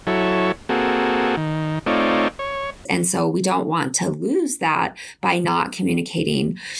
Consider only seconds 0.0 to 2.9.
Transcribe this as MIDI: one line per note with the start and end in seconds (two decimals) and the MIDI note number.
0.07 0.52 54
0.07 0.52 64
0.07 0.52 69
0.07 0.52 73
0.69 1.36 58
0.69 1.36 60
0.69 1.36 66
0.69 1.36 68
0.69 1.36 69
1.37 1.79 51
1.86 2.28 57
1.86 2.28 60
1.86 2.28 63
1.86 2.28 65
1.86 2.28 73
1.86 2.28 74
2.39 2.70 73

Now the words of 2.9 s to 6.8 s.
And so we don't want to lose that by not communicating